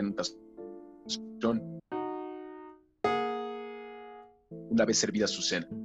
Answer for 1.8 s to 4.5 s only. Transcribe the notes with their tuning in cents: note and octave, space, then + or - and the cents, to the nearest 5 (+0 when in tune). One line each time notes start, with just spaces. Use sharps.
D#4 -15 F#4 +0
A#3 +0 G#4 +0 F#5 -30